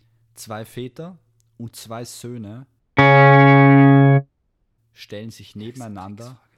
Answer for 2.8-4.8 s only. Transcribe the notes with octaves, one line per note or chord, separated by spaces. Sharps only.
C#3 C#4